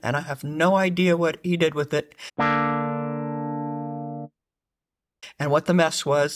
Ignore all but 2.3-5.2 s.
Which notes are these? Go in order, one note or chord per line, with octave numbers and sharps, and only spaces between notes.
D3 A#3 D4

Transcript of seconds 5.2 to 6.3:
and what the mess was.